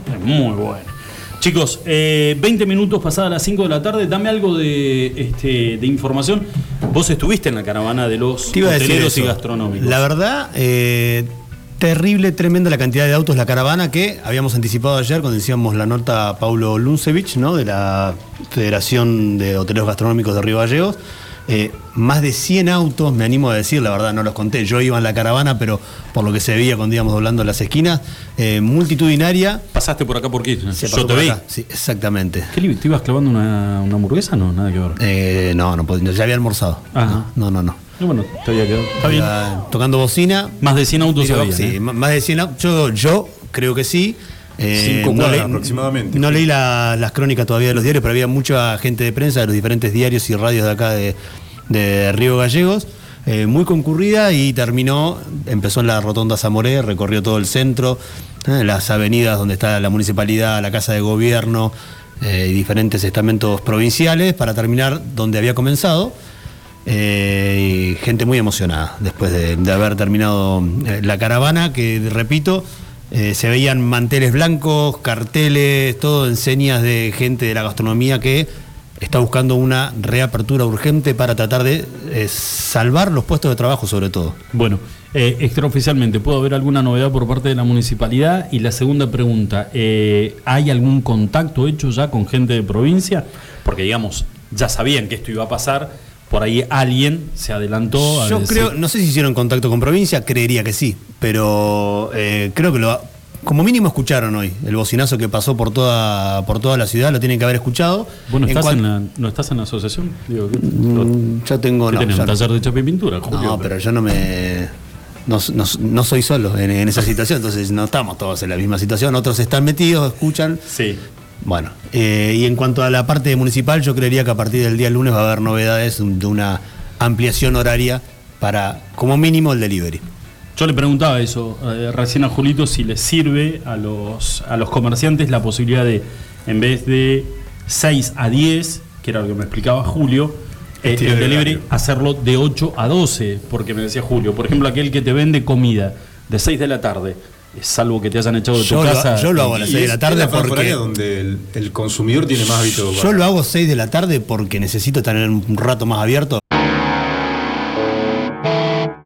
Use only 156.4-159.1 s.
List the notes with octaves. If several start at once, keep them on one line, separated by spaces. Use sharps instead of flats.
D2 D#3 B3 C#4 A#5
A2
D#2 A3 E4